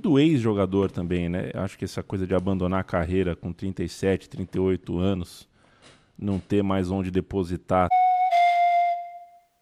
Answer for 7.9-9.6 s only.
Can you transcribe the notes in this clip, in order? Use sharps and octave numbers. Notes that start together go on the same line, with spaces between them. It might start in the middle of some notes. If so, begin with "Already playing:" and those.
Already playing: F#5
F5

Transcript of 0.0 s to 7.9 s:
e do ex-jogador também, né? Acho que essa coisa de abandonar a carreira com 37, 38 anos, não ter mais onde depositar